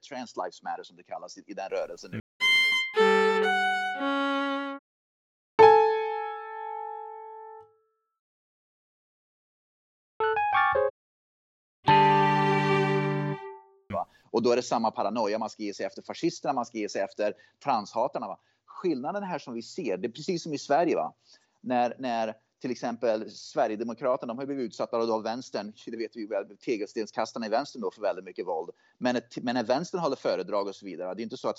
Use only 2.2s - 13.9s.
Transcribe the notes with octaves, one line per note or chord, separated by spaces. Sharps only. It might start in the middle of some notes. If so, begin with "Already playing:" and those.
C6
G3 A4
F#5
C#4
A4 G#5
A4 F#6
G#5
G5 G#5 C#6 D6 F6 A6
G#4 C5 C#5
D3 G3 G4 G#4 A5